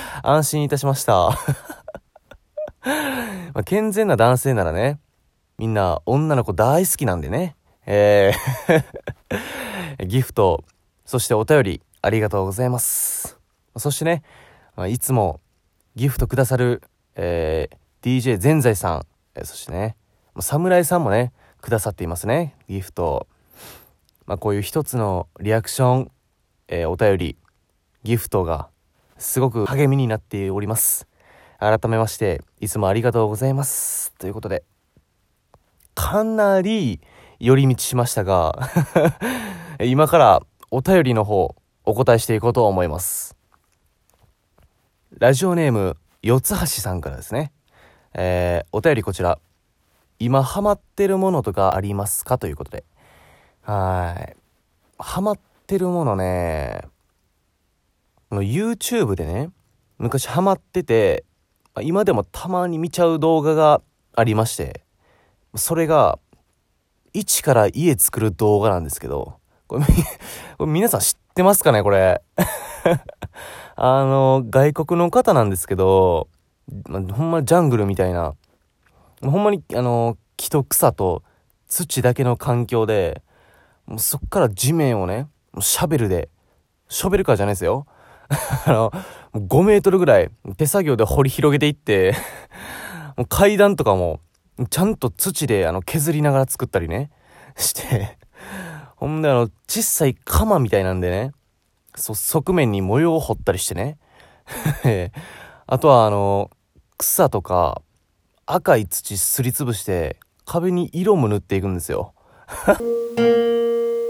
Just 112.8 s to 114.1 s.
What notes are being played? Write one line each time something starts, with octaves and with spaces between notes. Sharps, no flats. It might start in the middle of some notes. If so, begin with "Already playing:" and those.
Already playing: A#3
A#3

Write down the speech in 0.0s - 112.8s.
安心いたしました。ま健全な男性ならね、みんな女の子大好きなんでね、えー ギフト、そしてお便り、ありがとうございます。そしてね、いつもギフトくださる、えー DJ 全財さん、えーそしてね、まあ侍さんもね、くださっていますね、ギフト。まあ、こういう一つのリアクション、えーお便り、ギフトがすごく励みになっております。改めまして、いつもありがとうございます。ということで、かなり寄り道しましたが、今からお便りの方、お答えしていこうと思います。ラジオネーム、四橋さんからですね。えー、お便りこちら。今ハマってるものとかありますか？ということで。はい。ハマってるものね、YouTube でね、昔ハマってて、今でもたまに見ちゃう動画がありまして、それが、一から家作る動画なんですけど、これ、これ皆さん知ってますかねこれ？あの、外国の方なんですけど、ほんまジャングルみたいな、ほんまに、あの、木と草と土だけの環境で、もうそっから地面をね、シャベルで、ショベルカーじゃないですよ。あの、5メートルぐらい手作業で掘り広げていって、もう階段とかも、ちゃんと土であの削りながら作ったりね、して、ほんであの、小さい鎌みたいなんでね、そ、側面に模様を彫ったりしてね。あとはあの、草とか赤い土すりつぶして壁に色も塗っていくんですよ。